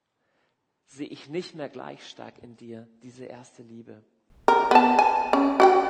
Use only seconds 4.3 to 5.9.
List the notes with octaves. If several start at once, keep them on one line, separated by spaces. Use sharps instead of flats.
A#4
B3 A5
G#5
C#4
F#4 F#5 G5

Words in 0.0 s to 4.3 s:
sehe ich nicht mehr gleich stark in dir, diese erste Liebe.